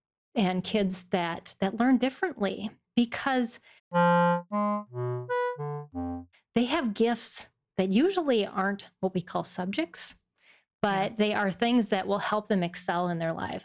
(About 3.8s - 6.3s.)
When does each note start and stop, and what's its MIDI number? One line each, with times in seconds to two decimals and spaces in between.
3.94 4.35 53
4.52 4.77 56
4.89 5.24 47
5.30 5.51 71
5.58 5.80 50
5.95 6.17 41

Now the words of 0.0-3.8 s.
and kids that that learn differently because